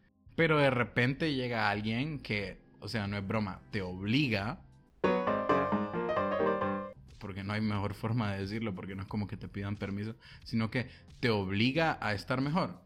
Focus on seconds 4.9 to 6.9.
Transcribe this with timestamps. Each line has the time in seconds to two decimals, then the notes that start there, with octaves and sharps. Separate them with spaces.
5.04 F#3 B3 B4 C#5
5.27 G#1 C5 D5
5.49 F#2 C#3 C5 D5
5.72 G#2
5.93 F3 A#3
6.09 D#5
6.16 G2 C5 D5
6.31 C#5 D#5
6.39 D#3 G3 A#3
6.46 C5 D5
6.61 G2 C5 D5